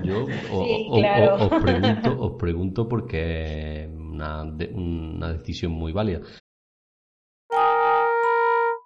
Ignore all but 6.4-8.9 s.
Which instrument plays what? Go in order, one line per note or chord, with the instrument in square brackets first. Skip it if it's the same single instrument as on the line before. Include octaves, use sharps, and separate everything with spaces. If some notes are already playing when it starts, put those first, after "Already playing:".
[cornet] A#4 [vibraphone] G5 G#5 D#6
[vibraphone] B5